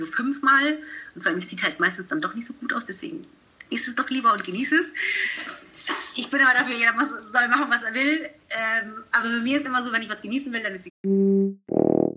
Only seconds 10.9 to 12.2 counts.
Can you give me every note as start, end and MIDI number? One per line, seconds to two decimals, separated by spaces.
11.05 11.47 55
11.70 12.04 27